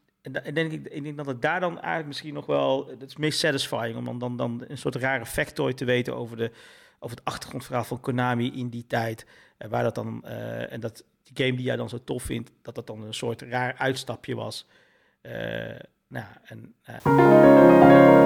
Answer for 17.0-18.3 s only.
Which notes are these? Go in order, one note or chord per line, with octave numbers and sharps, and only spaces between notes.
C#3 A#4
F4
G#3
D#4
C#4 C#5
C5
F3
D#5
C#3 F5
C#5
C5
G#3
A#4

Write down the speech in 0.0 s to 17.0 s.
en, denk ik, ik denk dat het daar dan eigenlijk misschien nog wel het is meest satisfying om dan, dan, een soort rare factoid te weten over, de, over het achtergrondverhaal van Konami in die tijd. Uh, waar dat dan, uh, en dat die game die jij dan zo tof vindt, dat dat dan een soort raar uitstapje was. Uh, nou, en,